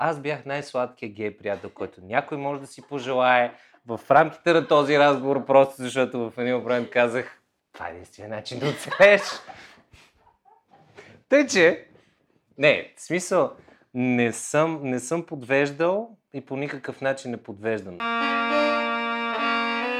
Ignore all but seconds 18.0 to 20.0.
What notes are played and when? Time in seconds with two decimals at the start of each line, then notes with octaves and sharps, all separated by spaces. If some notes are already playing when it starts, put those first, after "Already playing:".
Already playing: A#3
18.21 C#4
18.49 D4
19.32 A3
19.37 A#3 C#4
19.81 B3